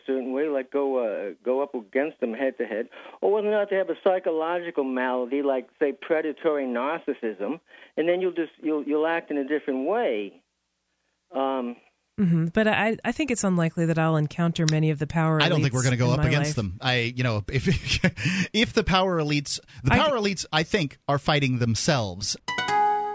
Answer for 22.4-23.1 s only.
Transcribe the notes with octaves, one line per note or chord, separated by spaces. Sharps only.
B5
F#5
G#4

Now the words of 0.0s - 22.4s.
certain way, like go uh, go up against them head to head, or whether or not they have a psychological malady, like say predatory narcissism, and then you'll just you'll you'll act in a different way. Um, hmm But I, I think it's unlikely that I'll encounter many of the power. Elites. I don't think we're going to go up against life. them. I, you know, if if the power elites, the I- power elites, I think, are fighting themselves.